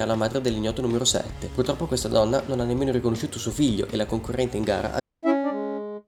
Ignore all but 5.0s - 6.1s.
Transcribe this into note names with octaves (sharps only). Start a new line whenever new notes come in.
C#4 E4 E5
D4 D5
G#3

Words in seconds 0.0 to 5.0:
la madre dell'ignoto numero 7. Purtroppo questa donna non ha nemmeno riconosciuto suo figlio e la concorrente in gara ha